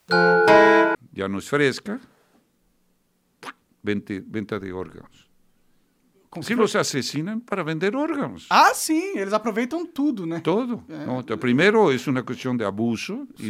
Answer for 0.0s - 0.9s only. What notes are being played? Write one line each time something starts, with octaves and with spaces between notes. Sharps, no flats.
F3 A4 G#5 F6 F#6
G#3 E4 A5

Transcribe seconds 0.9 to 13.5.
ya no es fresca, venta de órganos. Como que los asesinan para vender órganos. Ah, sim, eles aproveitam tudo, né? Todo. Eh. ¿no? Entonces, primero es una cuestión de abuso y Sí.